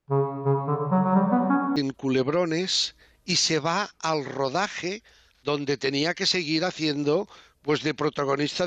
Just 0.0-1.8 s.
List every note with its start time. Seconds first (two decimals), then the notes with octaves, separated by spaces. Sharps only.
0.10 C#3
0.46 C#3
0.68 D3
0.91 F#3
1.04 F#3
1.15 G3
1.32 B3
1.50 C#4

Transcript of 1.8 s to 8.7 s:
en culebrones y se va al rodaje donde tenía que seguir haciendo pues de protagonista